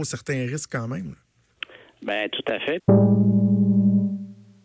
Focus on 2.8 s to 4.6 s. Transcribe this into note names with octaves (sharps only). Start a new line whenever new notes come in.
A2 G3 G#3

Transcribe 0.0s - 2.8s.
certains risques quand même. Ben tout à fait.